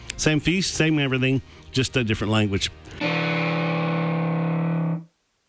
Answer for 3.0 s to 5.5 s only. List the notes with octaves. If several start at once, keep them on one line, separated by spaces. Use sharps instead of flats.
E3 D4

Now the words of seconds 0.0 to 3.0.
Same feast, same everything, just a different language.